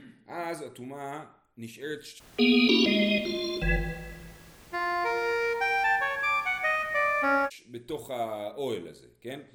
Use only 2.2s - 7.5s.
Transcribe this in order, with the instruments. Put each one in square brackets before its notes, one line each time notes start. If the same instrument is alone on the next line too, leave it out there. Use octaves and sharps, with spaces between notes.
[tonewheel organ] A#3 B3 G#4
A#3 C#4 E4 F#4 G4
G#3 D#5
F4
G1 E3
[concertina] F4
A#4
G5
A5
C#5
D6
F#5
D#5
D5
C#4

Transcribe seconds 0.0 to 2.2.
אז הטומאה נשארת